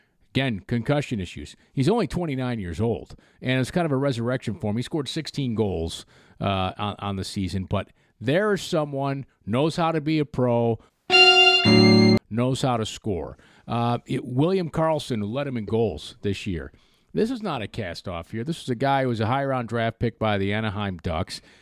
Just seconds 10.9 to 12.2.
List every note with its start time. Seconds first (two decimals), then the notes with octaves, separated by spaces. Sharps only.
11.10 F#4 F5 F6
11.65 A2 F#3 D4 C7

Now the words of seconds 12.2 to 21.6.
knows how to score. Uh, it, William Karlsson led him in goals this year. This is not a cast off here. This is a guy who was a high round draft pick by the Anaheim Ducks.